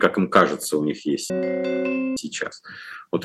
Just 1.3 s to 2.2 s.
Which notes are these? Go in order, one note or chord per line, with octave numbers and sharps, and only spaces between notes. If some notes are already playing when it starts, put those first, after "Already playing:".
Already playing: F#3 C4 F#4 C#5
F#3 C5
C4 F#4 C5
C4